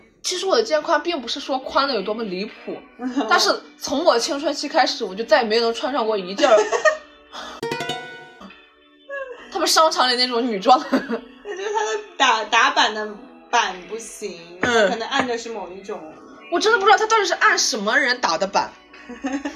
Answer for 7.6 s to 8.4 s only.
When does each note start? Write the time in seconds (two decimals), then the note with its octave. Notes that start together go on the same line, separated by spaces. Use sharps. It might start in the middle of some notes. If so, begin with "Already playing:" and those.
7.63 A#4
7.71 B4
7.80 F5
7.89 F#5